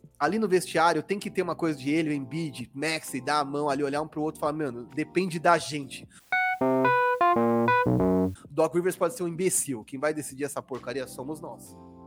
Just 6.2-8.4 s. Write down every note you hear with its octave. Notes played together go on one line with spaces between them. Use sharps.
F#5
C3
B4
F4
A#2
B4
B1
F#2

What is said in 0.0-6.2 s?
Ali no vestiário tem que ter uma coisa de ele, o Embiid, Max, dar a mão ali, olhar um pro outro e falar, mano, depende da gente.